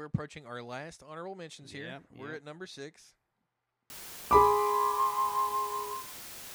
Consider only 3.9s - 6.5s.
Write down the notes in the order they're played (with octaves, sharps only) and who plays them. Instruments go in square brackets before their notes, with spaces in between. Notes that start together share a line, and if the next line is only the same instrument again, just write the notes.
[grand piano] G#4 B5 D6 [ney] C6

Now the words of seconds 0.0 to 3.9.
approaching our last honorable mentions here. Yep, we're yep. at number six.